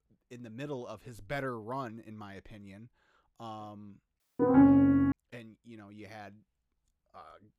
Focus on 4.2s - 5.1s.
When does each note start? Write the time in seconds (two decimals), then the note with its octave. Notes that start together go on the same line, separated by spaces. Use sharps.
4.39 B3
4.46 C4
4.53 F#1 C#4